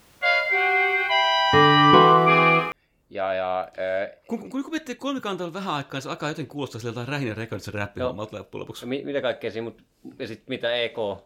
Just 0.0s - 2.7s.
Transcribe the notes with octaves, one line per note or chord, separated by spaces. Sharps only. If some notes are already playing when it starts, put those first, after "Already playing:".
B4 C#5 D#5 F5 C7
F#4 G4 F#5 G5
E5 G5 B5
D3 D6 A#6
E3 F#4 C6
C4 G#4 D7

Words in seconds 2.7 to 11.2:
ja, ja ää, Kun, kun, kun miettii kolmikanta on vähän aikaa, niin se alkaa jotenkin kuulostaa sieltä jotain rähinä rekordissa räppihommalta loppujen lopuksi. mi, mitä kaikkea siinä, mut, ja sitten mitä EK,